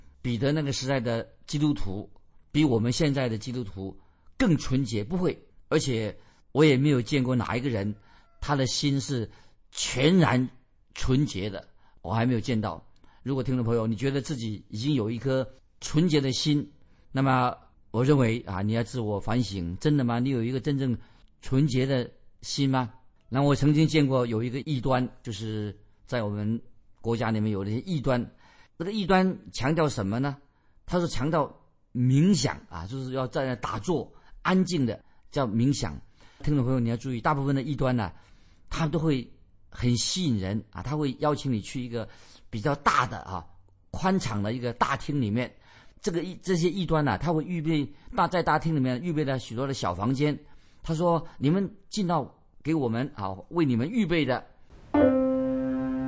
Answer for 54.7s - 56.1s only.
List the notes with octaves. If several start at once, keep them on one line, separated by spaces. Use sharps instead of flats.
D4
C3 C4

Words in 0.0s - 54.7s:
彼得那个时代的基督徒比我们现在的基督徒更纯洁，不会。而且我也没有见过哪一个人。他的心是全然纯洁的，我还没有见到。如果听众朋友你觉得自己已经有一颗纯洁的心，那么我认为啊，你要自我反省，真的吗？你有一个真正纯洁的心吗？那我曾经见过有一个异端，就是在我们国家里面有那些异端。那个异端强调什么呢？他是强调冥想啊，就是要在那打坐，安静的叫冥想。听众朋友，你要注意，大部分的异端呢，他都会很吸引人啊，他会邀请你去一个比较大的啊、宽敞的一个大厅里面。这个异这些异端呢，他会预备大在大厅里面预备了许多的小房间。他说：“你们进到给我们啊，为你们预备的，